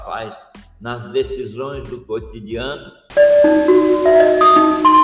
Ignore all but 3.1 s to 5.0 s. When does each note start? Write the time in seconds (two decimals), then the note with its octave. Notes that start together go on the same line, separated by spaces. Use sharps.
3.17 D5
3.44 D#4
3.68 F#4
4.06 E5
4.20 D#5
4.41 D#6
4.56 D#4
4.85 C6